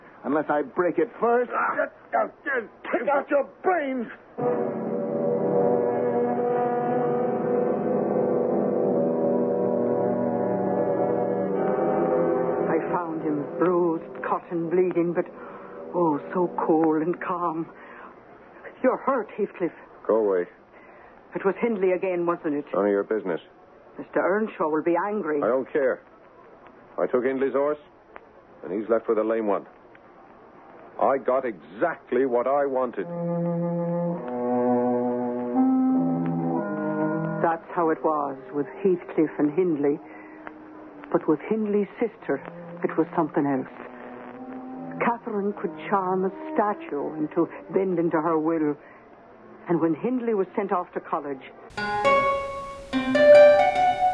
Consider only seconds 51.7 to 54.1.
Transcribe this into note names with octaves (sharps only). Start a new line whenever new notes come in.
G#3
C#5
C4
D5
G5
F#5
F#5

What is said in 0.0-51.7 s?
unless I break it first. Take out your brains. I found him bruised, cut, and bleeding, but oh, so cool and calm. You're hurt, Heathcliff. Go away. It was Hindley again, wasn't it? None of your business. Mr. Earnshaw will be angry. I don't care. I took Hindley's horse, and he's left with a lame one. I got exactly what I wanted. That's how it was with Heathcliff and Hindley. But with Hindley's sister, it was something else. Catherine could charm a statue into bending to her will. And when Hindley was sent off to college,